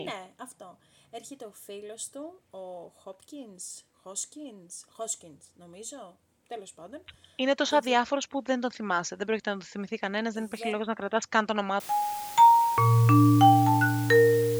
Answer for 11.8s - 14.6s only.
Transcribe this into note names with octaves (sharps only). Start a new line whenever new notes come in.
G#5
A#5
A#2
D4
G5
A5
F#6
A#4